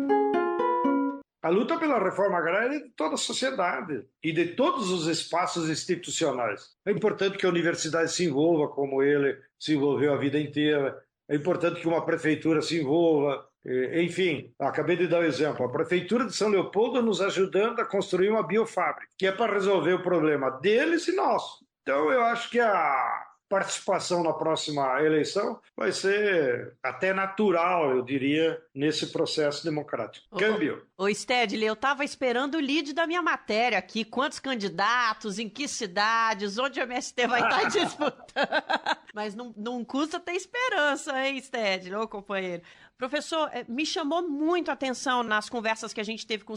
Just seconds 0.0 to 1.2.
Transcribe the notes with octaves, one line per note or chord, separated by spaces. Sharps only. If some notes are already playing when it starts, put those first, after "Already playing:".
Already playing: C#4
G#4
F4
B4
C#4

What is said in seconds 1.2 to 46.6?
a luta pela reforma agrária é de toda a sociedade e de todos os espaços institucionais. É importante que a universidade se envolva como ele se envolveu a vida inteira. É importante que uma prefeitura se envolva. Enfim, acabei de dar o um exemplo. A prefeitura de São Leopoldo nos ajudando a construir uma biofábrica, que é para resolver o problema deles e nosso. Então, eu acho que a, participação na próxima eleição vai ser até natural, eu diria, nesse processo democrático. Câmbio. Ô, Stedley, eu estava esperando o lead da minha matéria aqui. Quantos candidatos, em que cidades, onde o MST vai estar disputando. Mas não, não custa ter esperança, hein, Stedley, ô companheiro. Professor, eh, me chamou muito a atenção nas conversas que a gente teve com o